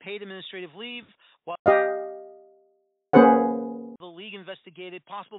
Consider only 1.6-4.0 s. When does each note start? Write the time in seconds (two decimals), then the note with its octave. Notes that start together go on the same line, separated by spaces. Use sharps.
1.66 G4 D#5 F5
3.13 A#3 C#4 G#4 B4 C5 F#5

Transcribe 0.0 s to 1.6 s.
paid administrative leave while